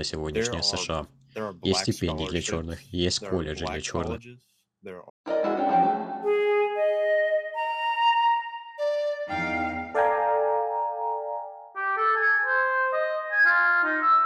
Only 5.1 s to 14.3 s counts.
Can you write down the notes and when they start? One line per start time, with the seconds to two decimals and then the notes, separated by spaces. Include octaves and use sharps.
5.26 E4 A#4 D5 D#5
5.43 G#3 E4 F#4 G#4
5.57 C#4 D4 G4
5.69 F3 F#3 C#4 F#4 G4
5.83 A3 G#4
6.23 G#4
6.76 D#5
7.55 A#5
8.78 D5
9.29 E2 D#4 F5 G5
9.95 A4 D5 F5 G5 G#5 A#5
11.76 G4
11.97 A4
12.16 G#5
12.45 C5
12.94 D#5
13.32 G#5
13.46 F4
13.84 D#4
14.02 E6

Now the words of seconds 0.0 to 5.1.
сегодняшнее США. Есть стипендии для черных, есть колледжи для черных,